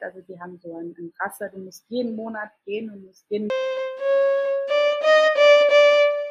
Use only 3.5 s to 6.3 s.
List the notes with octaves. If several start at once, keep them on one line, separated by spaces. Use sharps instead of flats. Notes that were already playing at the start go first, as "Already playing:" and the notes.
Already playing: C5
C#5
D5
D#5
D5
D5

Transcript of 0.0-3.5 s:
Also die haben so ein, ein Raster, du musst jeden Monat gehen und musst jeden